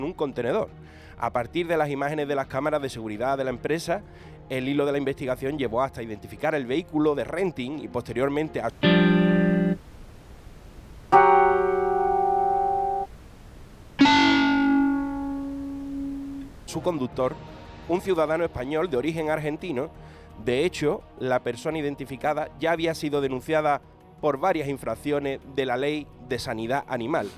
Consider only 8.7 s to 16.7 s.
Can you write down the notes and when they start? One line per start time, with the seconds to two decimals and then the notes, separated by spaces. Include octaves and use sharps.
8.83 F3 G3 D4
11.12 F#3 G4 F#5
14.01 C#4 A5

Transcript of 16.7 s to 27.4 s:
su conductor, un ciudadano español de origen argentino. De hecho, la persona identificada ya había sido denunciada por varias infracciones de la ley de sanidad animal.